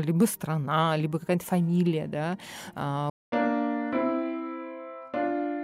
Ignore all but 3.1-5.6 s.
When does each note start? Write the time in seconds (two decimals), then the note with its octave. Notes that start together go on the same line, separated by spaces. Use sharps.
3.32 A#3 D4
3.92 C4 E4
5.14 D4 F4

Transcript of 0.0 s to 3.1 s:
либо страна, либо какая-то фамилия, да, а,